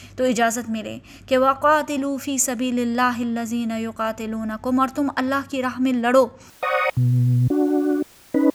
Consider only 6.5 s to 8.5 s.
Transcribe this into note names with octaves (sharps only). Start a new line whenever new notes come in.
C5 D5 F#5 A#5 C#6 D#6
B2
D4 F#4
C#4 D#4 B4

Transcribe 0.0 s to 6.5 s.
تو اجازت ملے کہ فی سبیل اللہ الزین یقاتلونکم اور تم اللہ کی راہ میں لڑو